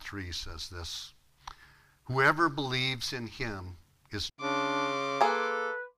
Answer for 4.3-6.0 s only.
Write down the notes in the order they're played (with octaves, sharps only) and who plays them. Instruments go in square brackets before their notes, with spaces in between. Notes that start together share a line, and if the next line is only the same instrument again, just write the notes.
[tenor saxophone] C#3 [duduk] D4 [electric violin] C6 D6
[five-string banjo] A#3 G#4 [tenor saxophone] A4 [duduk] B4